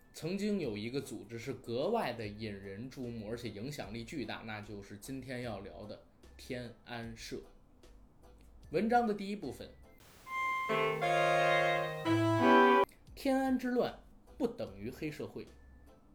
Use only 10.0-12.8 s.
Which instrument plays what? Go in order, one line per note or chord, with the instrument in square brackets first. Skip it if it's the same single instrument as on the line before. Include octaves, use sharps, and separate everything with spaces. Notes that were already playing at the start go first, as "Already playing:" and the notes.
[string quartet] C6
[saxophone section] C3 A3 [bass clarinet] D#3
[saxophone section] F4 C#5 F5 [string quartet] C5 D#5
[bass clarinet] A2 [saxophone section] E4
[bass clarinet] B3 [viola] C#4 G4 [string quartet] B4 C#5 B5